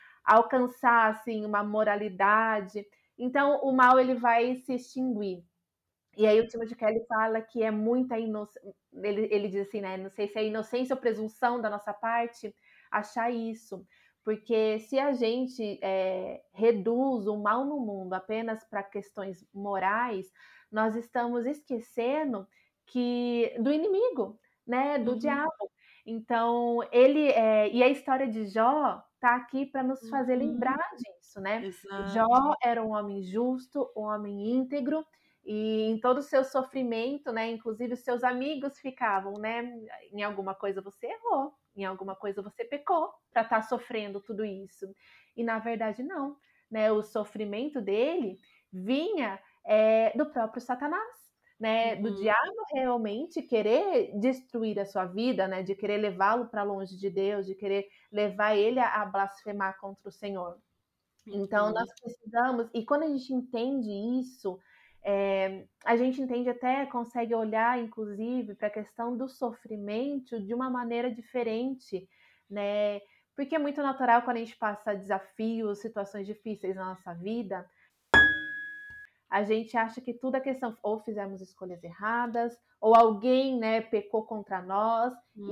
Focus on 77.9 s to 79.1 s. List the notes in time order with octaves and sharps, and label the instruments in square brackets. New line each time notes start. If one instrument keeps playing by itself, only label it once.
[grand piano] G#6